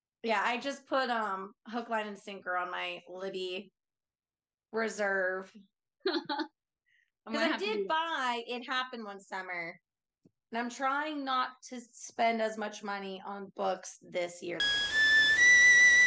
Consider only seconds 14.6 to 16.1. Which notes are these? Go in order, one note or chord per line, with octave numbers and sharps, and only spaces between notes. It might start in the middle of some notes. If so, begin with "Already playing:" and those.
Already playing: G#6
A6
B6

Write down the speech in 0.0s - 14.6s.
Yeah, I just put um hook, line, and sinker on my Libby reserve. Because I did buy it happened one summer. And I'm trying not to spend as much money on books this year.